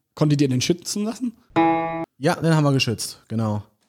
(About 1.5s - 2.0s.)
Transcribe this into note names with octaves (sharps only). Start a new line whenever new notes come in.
E3